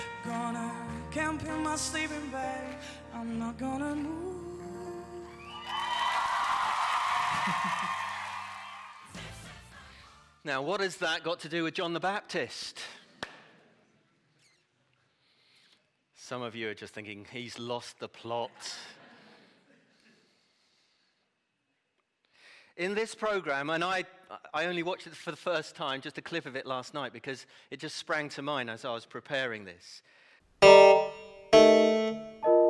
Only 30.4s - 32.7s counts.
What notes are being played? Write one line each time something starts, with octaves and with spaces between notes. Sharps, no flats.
G3 A4 D#5 G5 A#5
A3 D#4 G4 A#4 D#5
F4 A#4 D#5 A5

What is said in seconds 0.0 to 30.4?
Gonna camp in my sleeping bag. I'm not gonna move. Now, what has that got to do with John the Baptist? Some of you are just thinking, he's lost the plot. In this program, and I, I only watched it for the first time, just a clip of it last night, because it just sprang to mind as I was preparing this.